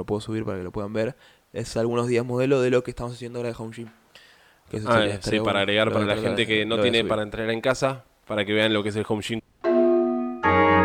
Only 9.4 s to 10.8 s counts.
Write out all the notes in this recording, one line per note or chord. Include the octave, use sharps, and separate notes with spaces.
B3 F4 G#4 E5
F#2 D#4 G#4 A#4 C#5 A5